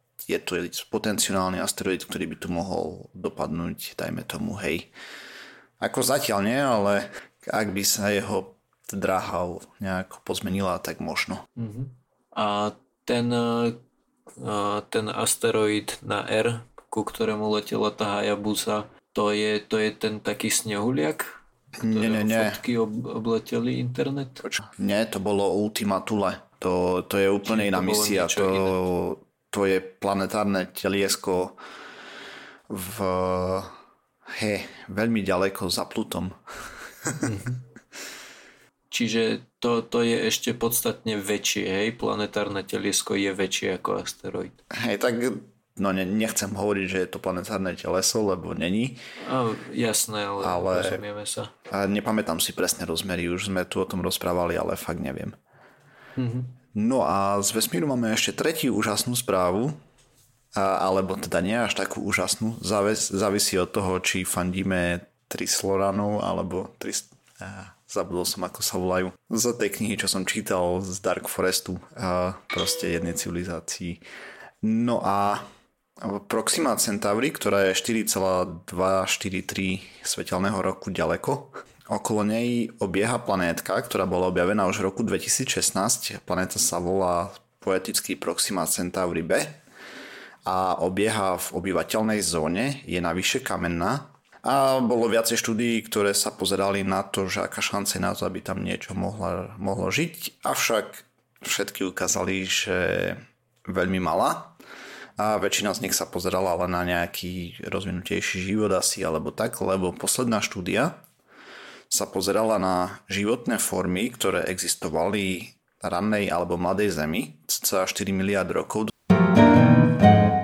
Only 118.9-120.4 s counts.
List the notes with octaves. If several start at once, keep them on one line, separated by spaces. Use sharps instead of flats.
F3 F#3 A3 G4 A4 A#4
D#2 A#3 D4 E4 A#4
B2 D#3 E3
F2 G#2 G#3 D#5 F#5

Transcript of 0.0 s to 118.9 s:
je to potenciálny asteroid, ktorý by tu mohol dopadnúť, dajme tomu, hej. Ako zatiaľ nie, ale ak by sa jeho dráha nejako pozmenila, tak možno. Uh-huh. A ten, ten asteroid na R, ku ktorému letela tá Hayabusa, to je, to je ten taký snehuliak, nie, nie, nie. fotky ob, obleteli internet? Nie, to bolo Ultima Thule. To, to je úplne Čiže iná misia. To, to je planetárne teliesko v he, veľmi ďaleko za Plutom. Čiže to, to je ešte podstatne väčšie, hej? Planetárne teliesko je väčšie ako asteroid. Hej, tak no ne, nechcem hovoriť, že je to planetárne teleso, lebo není. A, jasné, ale, ale rozumieme sa. A nepamätám si presne rozmery, už sme tu o tom rozprávali, ale fakt neviem. Mm-hmm. No a z vesmíru máme ešte tretiu úžasnú správu, a, alebo teda nie až takú úžasnú, Závis, závisí od toho, či fandíme Trisloranov alebo Tris... A, zabudol som, ako sa volajú. Z tej knihy, čo som čítal z Dark Forestu, a proste jednej civilizácii. No a Proxima Centauri, ktorá je 4,243 svetelného roku ďaleko. Okolo nej obieha planétka, ktorá bola objavená už v roku 2016. Planéta sa volá poetický Proxima Centauri B a obieha v obyvateľnej zóne, je navyše kamenná a bolo viacej štúdií, ktoré sa pozerali na to, že aká šance na to, aby tam niečo mohlo, mohlo žiť, avšak všetky ukázali, že veľmi malá a väčšina z nich sa pozerala len na nejaký rozvinutejší život asi alebo tak, lebo posledná štúdia sa pozerala na životné formy, ktoré existovali rannej alebo mladej Zemi, cca 4 miliard rokov